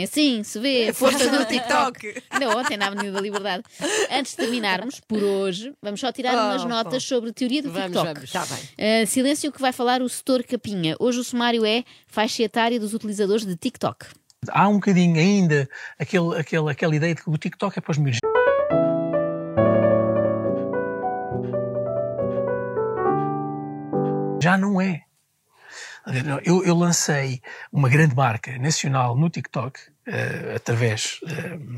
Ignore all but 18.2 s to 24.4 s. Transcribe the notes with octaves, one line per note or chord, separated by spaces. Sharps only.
A4
B4
C#5
D5
C#3 E3 B3 E5
D5
A2 F#3 B3 C#5
D5
C#5
D5
C#5
D5
C#5
D5
C#5
C#3 G3 B3 C#5
B4
F#5
B2 G3 B3
D5
D5
E5
D5
B2 G3 B3 C#5
C#5
B4
A4
F#4
D3 A3 G4
D3 G3 B3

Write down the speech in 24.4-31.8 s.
Já não é. Eu, eu lancei uma grande marca nacional no TikTok, eh, através eh,